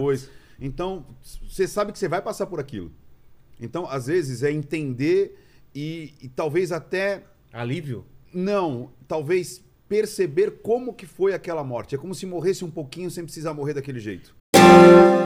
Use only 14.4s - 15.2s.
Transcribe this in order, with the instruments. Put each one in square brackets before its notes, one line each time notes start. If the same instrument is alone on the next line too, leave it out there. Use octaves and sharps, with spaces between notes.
[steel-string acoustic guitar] F3 G3 C4